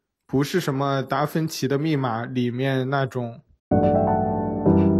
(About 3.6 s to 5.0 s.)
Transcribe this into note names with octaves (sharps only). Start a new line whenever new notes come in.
A1 G2 F#3 A3 D5 F#5
D5 F#5
E5 G5
F#5 A5
F#2 E3 G3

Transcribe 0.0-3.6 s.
不是什么达芬奇的密码里面那种